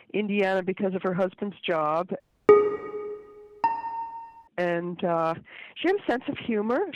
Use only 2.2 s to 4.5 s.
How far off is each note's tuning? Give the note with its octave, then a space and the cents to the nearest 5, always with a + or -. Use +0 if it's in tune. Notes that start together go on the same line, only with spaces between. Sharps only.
G#4 +5
A#5 -30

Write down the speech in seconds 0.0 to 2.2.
Indiana because of her husband's job.